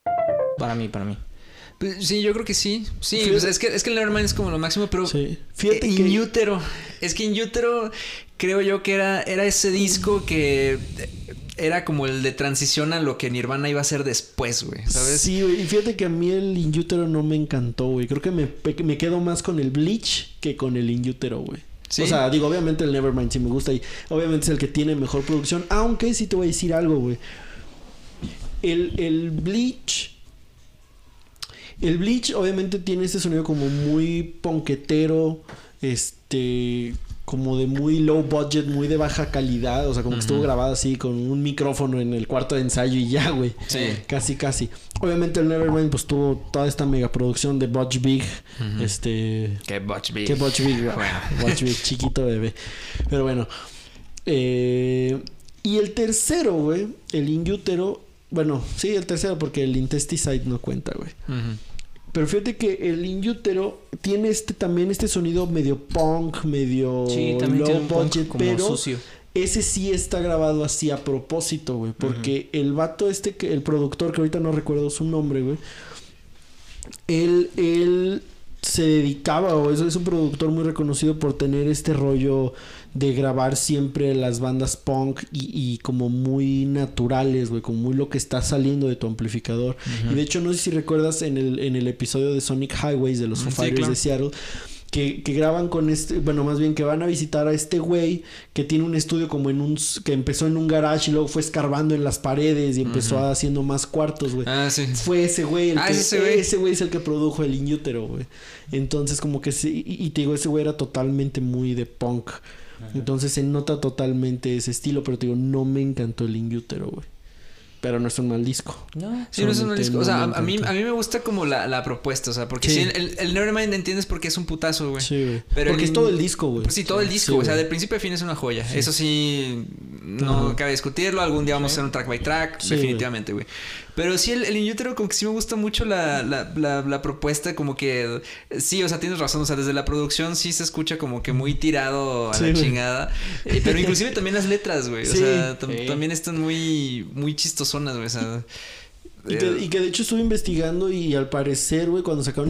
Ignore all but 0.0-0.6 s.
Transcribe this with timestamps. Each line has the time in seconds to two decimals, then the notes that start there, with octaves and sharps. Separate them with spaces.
0.06 F5
0.18 E5
0.28 D5
0.39 C5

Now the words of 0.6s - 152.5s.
Para mí, para mí. Pues, sí, yo creo que sí. Sí, Fíjate- pues es que, es que el Nevermind es como lo máximo, pero. Sí. Fíjate eh, que- In Utero. Es que In Utero creo yo que era, era ese disco que. eh, Era como el de transición a lo que Nirvana iba a hacer después, güey. ¿Sabes? Sí, güey. Y fíjate que a mí el Inútero no me encantó, güey. Creo que me, me quedo más con el Bleach que con el Inútero, güey. Sí. O sea, digo, obviamente el Nevermind sí me gusta y obviamente es el que tiene mejor producción. Aunque sí te voy a decir algo, güey. El, el Bleach. El Bleach obviamente tiene este sonido como muy ponquetero. Este. Como de muy low budget, muy de baja calidad. O sea, como que estuvo grabado así con un micrófono en el cuarto de ensayo y ya, güey. Sí. Casi, casi. Obviamente el Nevermind pues tuvo toda esta megaproducción de Butch Big. Este. Que Butch Big. Que Butch Big. Butch Big, chiquito bebé. Pero bueno. Eh, y el tercero, güey. El Inútero. Bueno, sí, el tercero, porque el Intesticide no cuenta, güey. Pero fíjate que el Inútero tiene este también este sonido medio punk, medio Sí, también low tiene un budget, pero sucio. ese sí está grabado así a propósito, güey. Porque el vato este, que el productor, que ahorita no recuerdo su nombre, güey. Él, él se dedicaba, o eso es un productor muy reconocido por tener este rollo de grabar siempre las bandas punk y, y como muy naturales, güey, como muy lo que está saliendo de tu amplificador. Y de hecho, no sé si recuerdas en el, en el episodio de Sonic Highways de los Foo sí, Fighters claro. de Seattle. Que, que graban con este, bueno, más bien que van a visitar a este güey que tiene un estudio como en un, que empezó en un garage y luego fue escarbando en las paredes y empezó haciendo más cuartos, güey. Ah, sí. Fue ese güey el Ah, que, es ese güey. ese güey es el que produjo el Inútero, güey. Entonces como que sí, y, y te digo, ese güey era totalmente muy de punk. Entonces se nota totalmente ese estilo, pero te digo, no me encantó el Inútero, güey. Pero no es un mal disco. No. Sí, no es un Solamente disco. O sea, no a, mí, a mí me gusta como la, la propuesta, o sea, porque Sí. sí, el, el Nevermind entiendes porque es un putazo, güey. Sí, güey. Porque el- es todo el disco, güey. Sí, todo el disco, Sí, o sea, de principio a fin es una joya. Eso sí, no Ajá. cabe discutirlo. Algún día vamos a hacer un track by track, definitivamente, güey. Pero sí, el, el In Utero como que sí me gusta mucho la, la, la, la propuesta, como que... Sí, o sea, tienes razón, o sea, desde la producción sí se escucha como que muy tirado a Sí, la güey. chingada. Eh, pero inclusive también las letras, güey. Sí. O sea, también están muy, muy chistosonas, güey. O sea... Y eh, que, y que de hecho estuve investigando y al parecer, güey, cuando sacaron